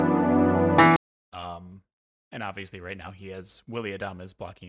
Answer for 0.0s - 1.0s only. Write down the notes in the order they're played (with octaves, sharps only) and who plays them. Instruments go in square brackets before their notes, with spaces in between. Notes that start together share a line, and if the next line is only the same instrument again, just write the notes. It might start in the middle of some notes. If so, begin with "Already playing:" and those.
Already playing: [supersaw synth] F#2 E3 B3 D4
[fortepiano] E3